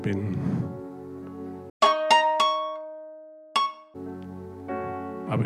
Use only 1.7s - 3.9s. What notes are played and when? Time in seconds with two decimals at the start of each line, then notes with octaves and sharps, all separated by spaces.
1.82 D#4 G#4 D#5 C#6
2.11 A#5
2.40 C#6
3.56 C#6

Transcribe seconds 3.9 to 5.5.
Aber